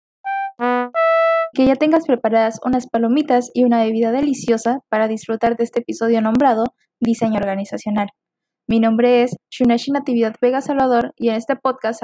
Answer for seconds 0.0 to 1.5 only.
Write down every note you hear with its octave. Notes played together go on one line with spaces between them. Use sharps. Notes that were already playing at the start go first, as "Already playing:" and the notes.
G5
B3
E5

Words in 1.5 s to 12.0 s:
que ya tengas preparadas unas palomitas y una bebida deliciosa para disfrutar de este episodio nombrado Diseño Organizacional. Mi nombre es Shuneshi Natividad Vega Salvador y en este podcast